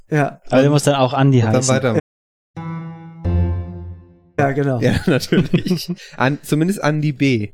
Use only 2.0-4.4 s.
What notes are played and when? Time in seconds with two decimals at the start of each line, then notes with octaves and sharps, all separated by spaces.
2.56 E3
3.24 F2 F3